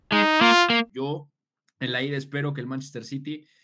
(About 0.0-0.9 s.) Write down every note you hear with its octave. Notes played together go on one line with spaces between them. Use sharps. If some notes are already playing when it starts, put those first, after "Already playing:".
G#3 D#4
A#3 F4
A#3